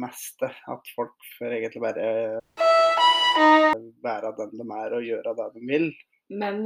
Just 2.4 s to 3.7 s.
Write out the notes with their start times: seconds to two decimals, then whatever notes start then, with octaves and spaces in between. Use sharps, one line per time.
2.60 E5
3.00 B5
3.38 D#4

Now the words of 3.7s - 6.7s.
være den de er og gjøre det de vil. Men